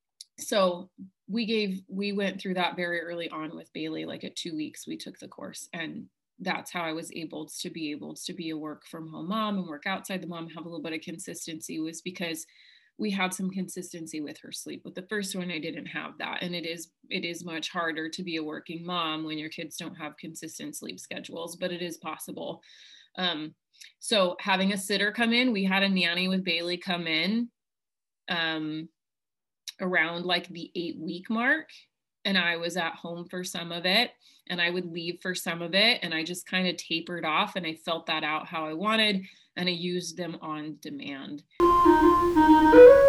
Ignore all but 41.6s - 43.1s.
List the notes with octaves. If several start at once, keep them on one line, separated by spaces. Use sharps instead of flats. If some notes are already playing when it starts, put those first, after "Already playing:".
Already playing: F4
D#4
F4
D#4
D#4
D#4
B4
C#5